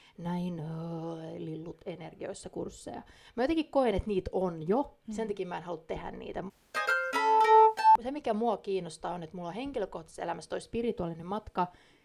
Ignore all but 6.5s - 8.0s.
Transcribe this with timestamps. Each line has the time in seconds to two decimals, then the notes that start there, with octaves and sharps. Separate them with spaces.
6.75 C5 D5 D#5 G#5
6.87 C5 F6 G6
7.13 C#4 A4 B5
7.40 A4 A#4
7.77 G5 A5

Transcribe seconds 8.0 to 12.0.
Se, mikä mua kiinnostaa, on, että mulla on henkilökohtaisessa elämässä toi spirituaalinen matka,